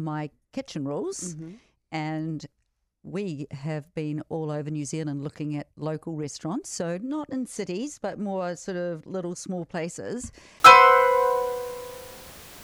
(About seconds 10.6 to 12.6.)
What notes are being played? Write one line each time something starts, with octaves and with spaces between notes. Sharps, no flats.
B4 C5 F#5 E6